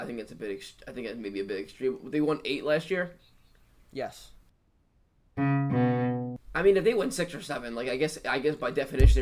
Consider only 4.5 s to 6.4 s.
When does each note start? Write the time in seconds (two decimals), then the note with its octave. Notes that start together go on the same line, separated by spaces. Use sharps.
5.37 C#3
5.70 B2